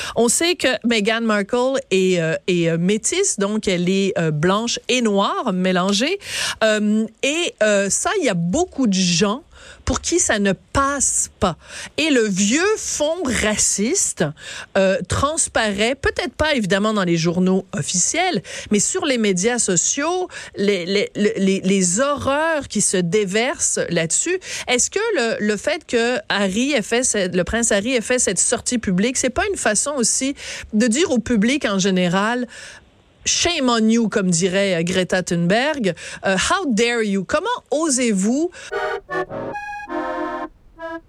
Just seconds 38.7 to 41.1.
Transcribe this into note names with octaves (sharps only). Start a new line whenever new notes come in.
G4 G#4 A#4 D#5 F#5 F#6
E3 F#4 D5
A2 C3 D#3 F#3
G#5
C4 D#4 F4
E4